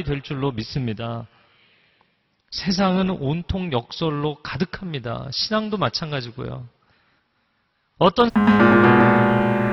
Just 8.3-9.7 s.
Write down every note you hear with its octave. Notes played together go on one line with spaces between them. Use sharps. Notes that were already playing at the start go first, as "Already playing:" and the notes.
G#2
G#2
A#2
A#2
B2
A#2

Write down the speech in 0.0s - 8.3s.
될 줄로 믿습니다. 세상은 온통 역설로 가득합니다. 신앙도 마찬가지고요. 어떤